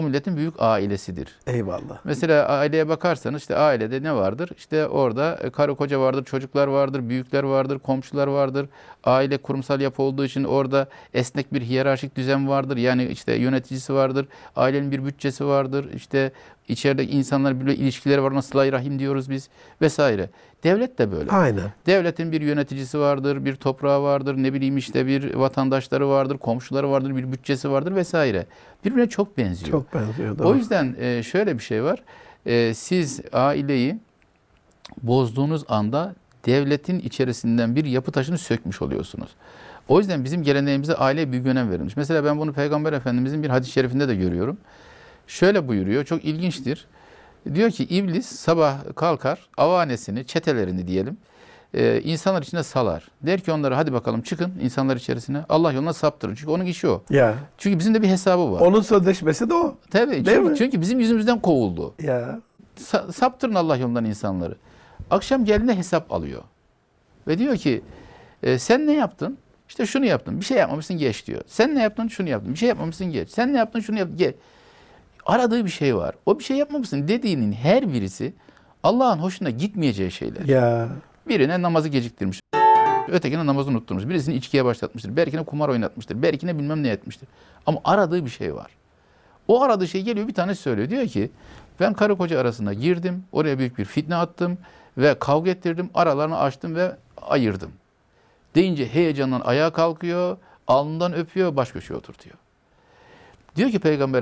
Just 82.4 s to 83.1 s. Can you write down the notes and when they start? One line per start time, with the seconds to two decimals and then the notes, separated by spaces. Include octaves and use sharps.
82.53 F#3 A4
82.75 B2
82.86 G4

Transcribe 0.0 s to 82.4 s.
milletin büyük ailesidir. Eyvallah. Mesela aileye bakarsanız işte ailede ne vardır? İşte orada e, karı koca vardır, çocuklar vardır, büyükler vardır, komşular vardır. Aile kurumsal yapı olduğu için orada esnek bir hiyerarşik düzen vardır. Yani işte yöneticisi vardır, ailenin bir bütçesi vardır. İşte içeride insanlar birbirle ilişkileri var. Sıla rahim diyoruz biz vesaire. Devlet de böyle. Aynen. Devletin bir yöneticisi vardır, bir toprağı vardır, ne bileyim işte bir vatandaşları vardır, komşuları vardır, bir bütçesi vardır vesaire. Birbirine çok benziyor. Çok benziyor. O doğru. yüzden e, şöyle bir şey var. E, siz aileyi bozduğunuz anda devletin içerisinden bir yapı taşını sökmüş oluyorsunuz. O yüzden bizim geleneğimizde aileye büyük önem verilmiş. Mesela ben bunu Peygamber Efendimizin bir hadis-i şerifinde de görüyorum. Şöyle buyuruyor, çok ilginçtir. Diyor ki iblis sabah kalkar, avanesini, çetelerini diyelim, e, insanlar içine salar. Der ki onlara hadi bakalım çıkın insanlar içerisine. Allah yoluna saptırın. Çünkü onun işi o. Ya. Çünkü bizim de bir hesabı var. Onun sözleşmesi de o. Tabii. Değil Çünkü, mi? çünkü bizim yüzümüzden kovuldu. Ya. Sa- saptırın Allah yolundan insanları. Akşam geldiğinde hesap alıyor. Ve diyor ki e, sen ne yaptın? İşte şunu yaptın. Bir şey yapmamışsın geç diyor. Sen ne yaptın? Şunu yaptın. Bir şey yapmamışsın geç. Sen ne yaptın? Şunu yaptın. Geç. Aradığı bir şey var. O bir şey yapmamışsın dediğinin her birisi Allah'ın hoşuna gitmeyeceği şeyler. Ya. Birine namazı geciktirmiş,